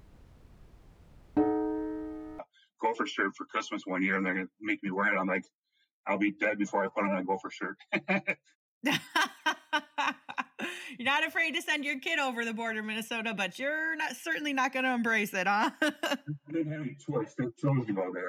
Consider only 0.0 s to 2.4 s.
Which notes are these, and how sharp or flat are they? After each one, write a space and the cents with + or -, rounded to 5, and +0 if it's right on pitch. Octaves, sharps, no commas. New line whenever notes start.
D#4 +0 A4 -30 F#5 +0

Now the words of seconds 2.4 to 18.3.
uh, Gopher shirt for Christmas one year, and they're going to make me wear it. I'm like, I'll be dead before I put on a Gopher shirt. you're not afraid to send your kid over the border, Minnesota, but you're not certainly not going to embrace it, huh? I didn't have any choice. They chose to go there.